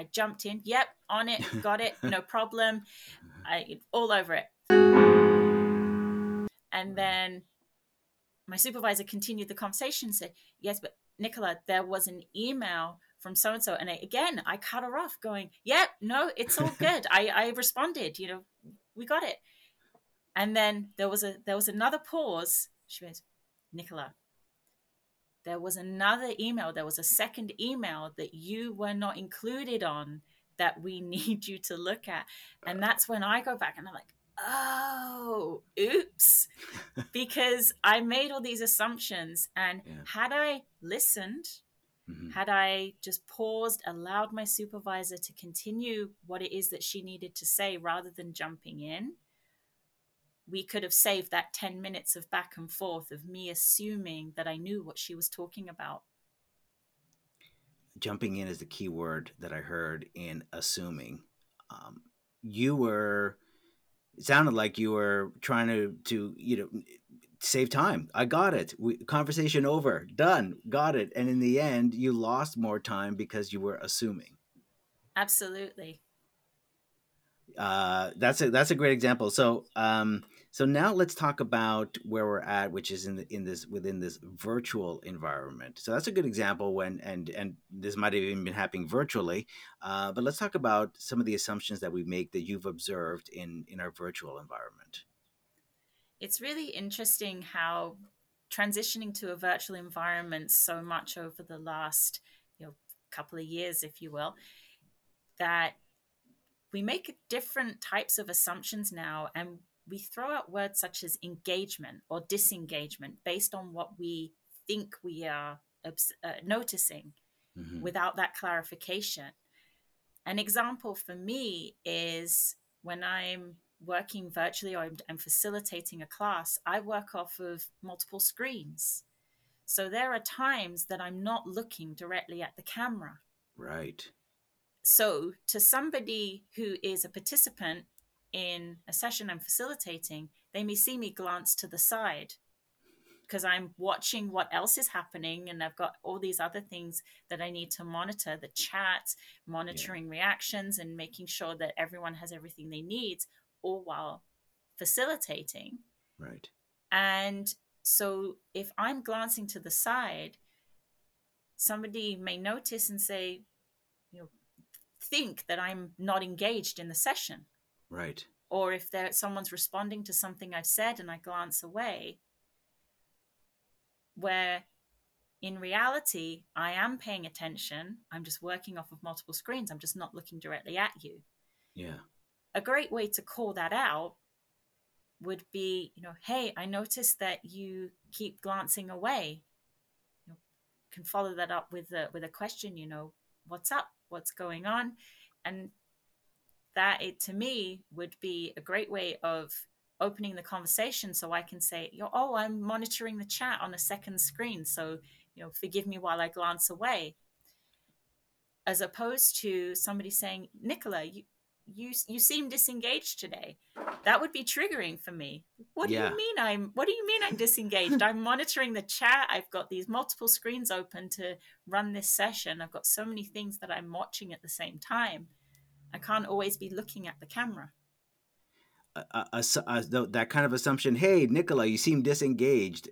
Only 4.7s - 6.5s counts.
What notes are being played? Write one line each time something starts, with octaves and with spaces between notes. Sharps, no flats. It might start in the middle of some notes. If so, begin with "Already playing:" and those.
Already playing: G#2 F#4 G#4
G#2 F3 G#3 B3